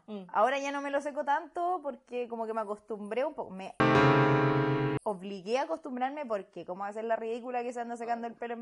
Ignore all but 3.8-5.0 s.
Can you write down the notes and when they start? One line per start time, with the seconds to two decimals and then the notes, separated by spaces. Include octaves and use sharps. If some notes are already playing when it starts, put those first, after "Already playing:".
Already playing: C3 D#3 A3 C4
3.95 C#3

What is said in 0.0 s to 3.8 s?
Mm. Ahora ya no me lo seco tanto porque como que me acostumbré un poco, me